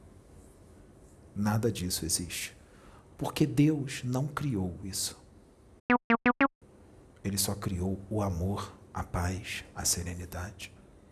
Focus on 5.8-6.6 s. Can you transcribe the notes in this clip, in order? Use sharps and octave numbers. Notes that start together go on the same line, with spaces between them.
B3
A#3
B3
C#4